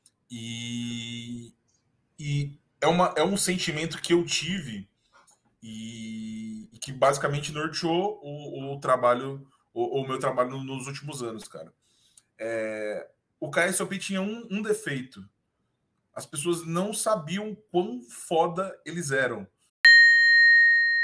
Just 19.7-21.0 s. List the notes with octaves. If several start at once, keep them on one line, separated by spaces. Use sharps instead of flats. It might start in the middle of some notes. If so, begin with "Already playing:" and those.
A#6